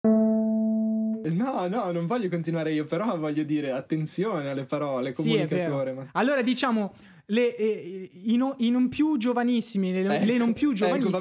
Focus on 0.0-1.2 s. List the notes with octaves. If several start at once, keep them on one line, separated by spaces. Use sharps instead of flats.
A3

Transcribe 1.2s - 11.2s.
No, no, non voglio continuare io, però voglio dire attenzione alle parole, comunicatore. Sì, ma... Allora diciamo, le, eh, i, no, i, non più giovanissimi, le, ecco, le non più giovanissime ecco,